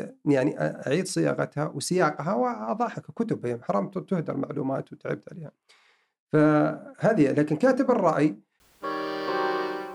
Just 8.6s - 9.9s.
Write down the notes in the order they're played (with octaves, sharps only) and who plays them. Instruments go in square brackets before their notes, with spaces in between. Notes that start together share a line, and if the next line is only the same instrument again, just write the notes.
[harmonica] D#3 G3 [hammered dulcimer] C#5
[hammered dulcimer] F#3 G4 C5 [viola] F#4